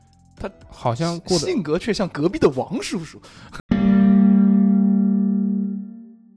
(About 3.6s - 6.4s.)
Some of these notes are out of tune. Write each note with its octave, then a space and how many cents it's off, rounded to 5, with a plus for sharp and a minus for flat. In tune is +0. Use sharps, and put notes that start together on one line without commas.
G3 +0 A#3 -25